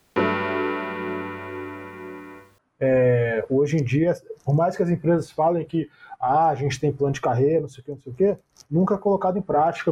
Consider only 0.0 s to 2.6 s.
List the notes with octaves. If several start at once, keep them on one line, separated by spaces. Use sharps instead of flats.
G2 F#3 A3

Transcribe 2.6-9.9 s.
É, hoje em dia, por mais que as empresas falem que ah, a gente tem plano de carreira, não sei o que, não sei o que, nunca é colocado em prática,